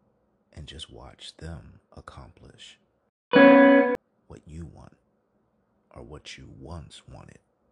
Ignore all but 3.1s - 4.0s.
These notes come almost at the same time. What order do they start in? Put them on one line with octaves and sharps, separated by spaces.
B4 C#4 B3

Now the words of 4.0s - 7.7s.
what you want or what you once wanted